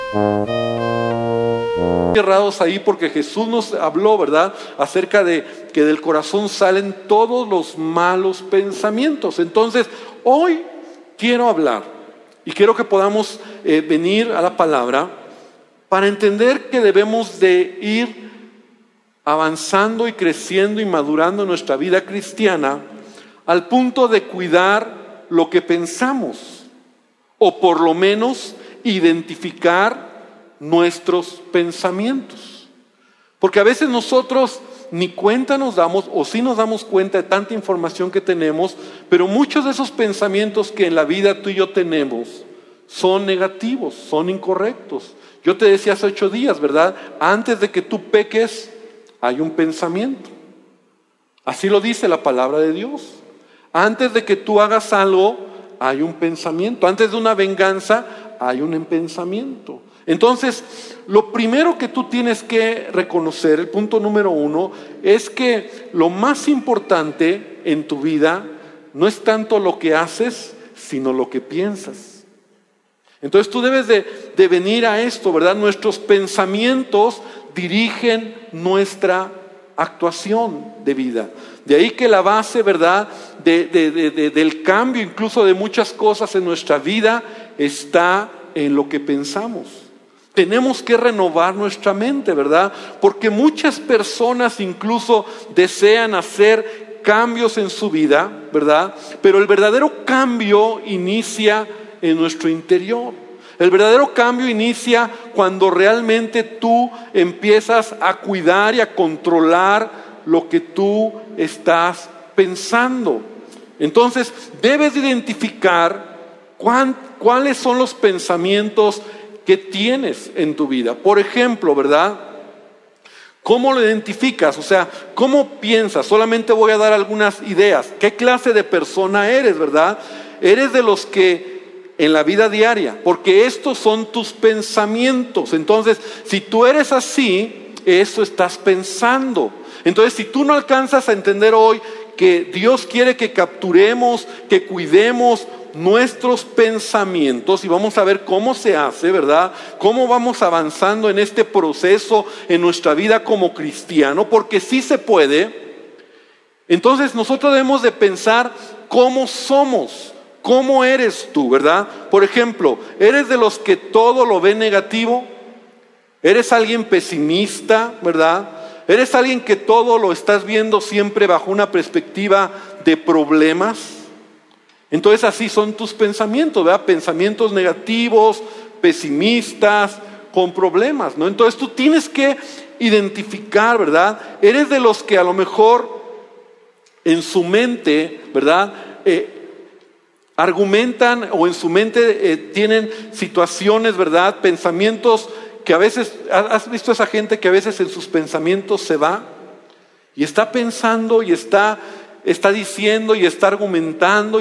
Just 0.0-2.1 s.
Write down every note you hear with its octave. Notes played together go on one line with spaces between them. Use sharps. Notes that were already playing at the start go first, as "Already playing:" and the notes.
Already playing: C5
G#2
A#2 D#5
C5
A#4
F2